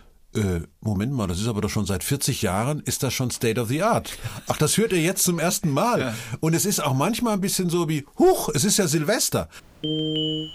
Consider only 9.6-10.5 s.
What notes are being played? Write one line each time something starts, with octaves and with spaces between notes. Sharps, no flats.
D#3 G7
G7
F#7